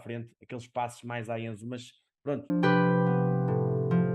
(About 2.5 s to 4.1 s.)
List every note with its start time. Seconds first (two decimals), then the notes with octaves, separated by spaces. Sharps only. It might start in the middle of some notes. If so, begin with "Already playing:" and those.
Already playing: F3 D4
2.63 C3 G4 B4
3.06 B3
3.48 A2
3.91 F3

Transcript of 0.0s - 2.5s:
frente, aqueles passos mais a Enzo, mas pronto,